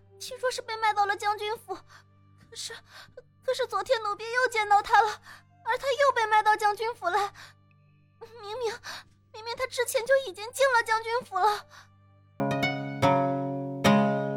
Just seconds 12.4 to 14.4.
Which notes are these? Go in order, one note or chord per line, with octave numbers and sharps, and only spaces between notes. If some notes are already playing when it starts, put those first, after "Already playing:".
Already playing: C#3 G#3
D#5
F#5
C#3 F#3
C#3 G#3 D#5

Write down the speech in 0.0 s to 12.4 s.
听说是被卖到了将军府。可是，可是昨天奴婢又见到她了，而她又被卖到将军府来。明明，明明她之前就已经进了将军府了。